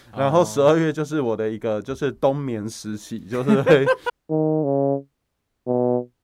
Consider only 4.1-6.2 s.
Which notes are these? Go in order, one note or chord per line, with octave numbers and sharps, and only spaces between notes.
D#3
C#3
B2